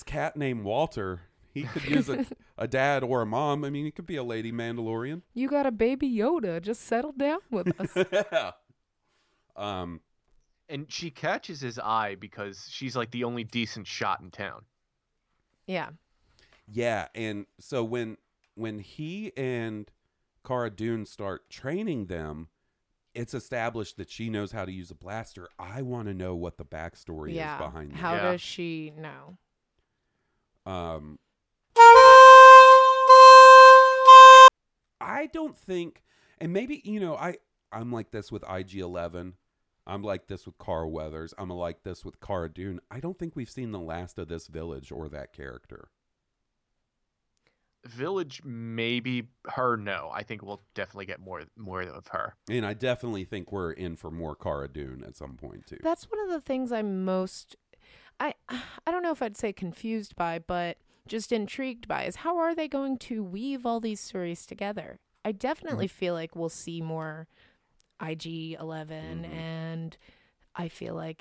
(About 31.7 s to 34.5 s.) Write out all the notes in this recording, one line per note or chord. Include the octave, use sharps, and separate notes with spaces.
A#4
C5
C5
C5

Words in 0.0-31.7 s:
cat named Walter. He could use a, a dad or a mom. I mean, he could be a lady Mandalorian." You got a baby Yoda. Just settle down with us. yeah. Um. And she catches his eye because she's like the only decent shot in town. Yeah. Yeah, and so when when he and Cara Dune start training them, it's established that she knows how to use a blaster. I want to know what the backstory yeah. is behind How that. Yeah. does she know? Um,